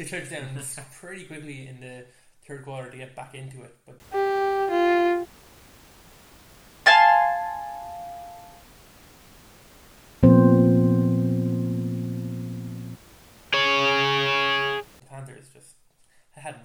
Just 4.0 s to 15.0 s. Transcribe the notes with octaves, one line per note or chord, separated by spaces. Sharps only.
G4
F4
F5 G#5 A5 C6
A#2 F3 B3 C4 C5
G#4 C#5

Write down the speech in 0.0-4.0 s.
touchdowns pretty quickly in the third quarter to get back into it. But